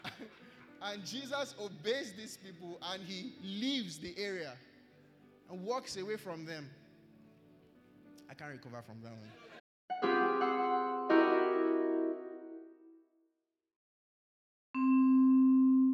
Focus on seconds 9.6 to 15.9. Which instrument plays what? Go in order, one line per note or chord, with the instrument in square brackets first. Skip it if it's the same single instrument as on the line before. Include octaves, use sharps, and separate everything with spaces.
[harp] F#5
C4 F4 G4 G#4 B4
F#5 C6 E6
E4 F#4 G4 A#4 D#5
[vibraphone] C4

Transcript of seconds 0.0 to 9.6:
and Jesus obeys these people and he leaves the area and walks away from them. I can't recover from that one.